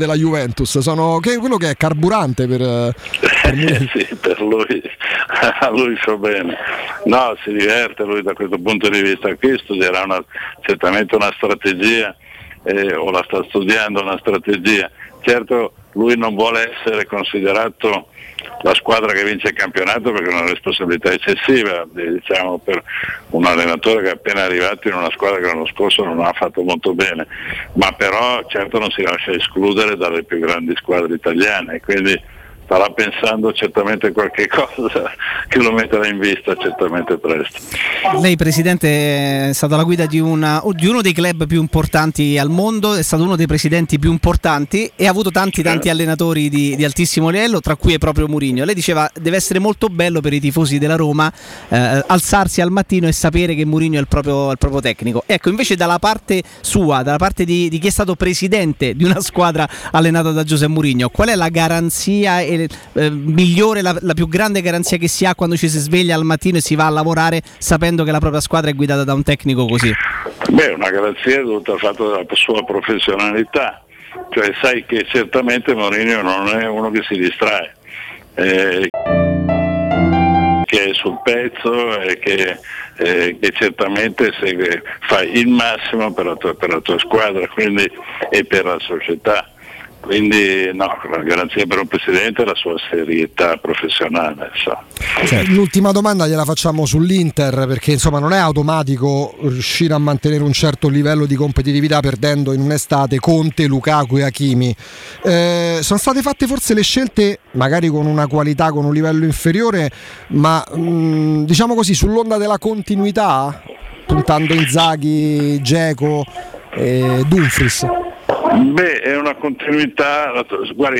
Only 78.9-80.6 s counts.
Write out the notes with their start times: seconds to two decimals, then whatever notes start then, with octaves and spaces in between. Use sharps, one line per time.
78.94 E5
79.06 F2 D3 D5
79.49 E5
79.91 F2 E3 F5
80.13 G5
80.34 G5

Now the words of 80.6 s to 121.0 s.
che è sul pezzo e che, eh, che certamente segue, fa il massimo per la tua, per la tua squadra quindi, e per la società quindi no, la garanzia per un presidente è la sua serietà professionale. So. Cioè, l'ultima domanda gliela facciamo sull'Inter perché insomma non è automatico riuscire a mantenere un certo livello di competitività perdendo in un'estate Conte, Lukaku e Hakimi. Eh, sono state fatte forse le scelte magari con una qualità, con un livello inferiore, ma mh, diciamo così sull'onda della continuità, puntando Inzaghi, Geco e Dumfries. Beh, è una continuità, guardi,